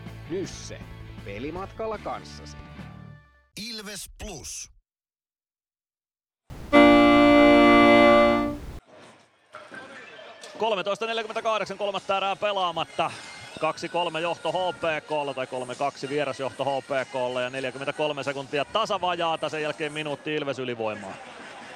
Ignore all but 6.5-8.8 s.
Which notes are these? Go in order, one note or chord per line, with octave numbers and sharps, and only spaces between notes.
A#2 D4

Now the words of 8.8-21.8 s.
13.48 kolmatta erää pelaamatta. 2-3 johto HPKlla tai 3-2 vierasjohto HPKlla ja 43 sekuntia tasavajaata, sen jälkeen minuutti Ilves ylivoimaa.